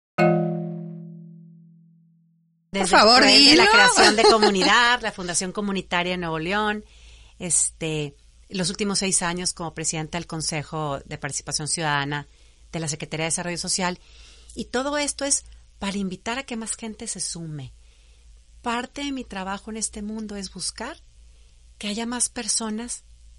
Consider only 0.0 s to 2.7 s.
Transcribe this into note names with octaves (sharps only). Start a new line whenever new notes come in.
E3 G#3 F4 C#5 D#5 F#5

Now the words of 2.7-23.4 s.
por favor, desde la creación de comunidad, la Fundación Comunitaria de Nuevo León, este, los últimos seis años como presidenta del Consejo de Participación Ciudadana de la Secretaría de Desarrollo Social. Y todo esto es para invitar a que más gente se sume. Parte de mi trabajo en este mundo es buscar que haya más personas